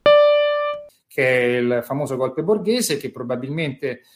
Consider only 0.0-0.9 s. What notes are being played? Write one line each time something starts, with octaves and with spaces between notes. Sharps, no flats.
D5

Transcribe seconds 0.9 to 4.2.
che è il famoso golpe borghese che probabilmente